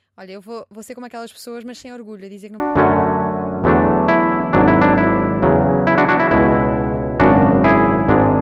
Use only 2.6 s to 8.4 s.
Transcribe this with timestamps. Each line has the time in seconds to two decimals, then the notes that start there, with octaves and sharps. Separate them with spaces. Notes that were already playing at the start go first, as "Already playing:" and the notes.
Already playing: D4 F#4
2.76 F#2 D3 F#3 A3 C#4
3.64 E2 D3 F#3 A3 D4
4.08 E4
4.53 G#1 G#2 F#3 D4
4.68 E4
4.81 D4
4.98 E4
5.42 E2 C#3 F#3
5.87 E4
5.98 D4 F#4
6.09 D4 F#4
6.20 E4
6.31 C#2 B2 G#3 E4
7.20 G#1 F#2 C#3 D4 F#4
7.64 E4 G#4
8.08 G#1 G#2 G#3 D4